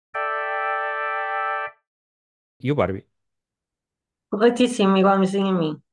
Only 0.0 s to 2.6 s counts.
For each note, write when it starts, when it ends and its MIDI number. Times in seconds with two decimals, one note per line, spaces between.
0.14 1.66 69
0.14 1.66 74
0.14 1.66 76
0.14 1.66 79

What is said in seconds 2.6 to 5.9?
e o Barbie. Corretíssimo, igualzinho a mim.